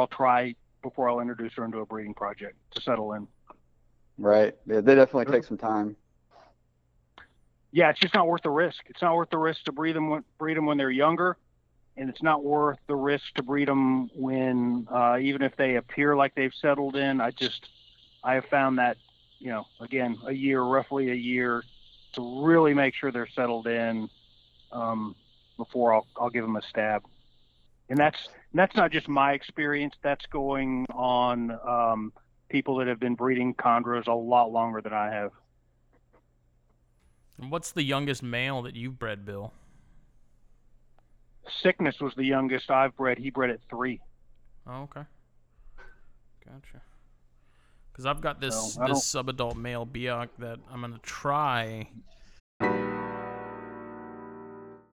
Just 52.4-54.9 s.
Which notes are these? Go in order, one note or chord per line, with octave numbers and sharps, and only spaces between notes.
A#1 D#3 G3 F#4 B4 B6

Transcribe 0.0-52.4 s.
I'll try, before I'll introduce her into a breeding project to settle in. Right. Yeah, they definitely take some time. Yeah, it's just not worth the risk. It's not worth the risk to breed them when, breed them when they're younger, and it's not worth the risk to breed them when, uh, even if they appear like they've settled in. I just, I have found that, you know, again, a year, roughly a year, to really make sure they're settled in um, before I'll, I'll give them a stab. And that's that's not just my experience. That's going on um, people that have been breeding chondros a lot longer than I have. And what's the youngest male that you've bred, Bill? Sickness was the youngest I've bred. He bred at three. Oh, okay. Gotcha. Because I've got this I this subadult male Biak that I'm gonna try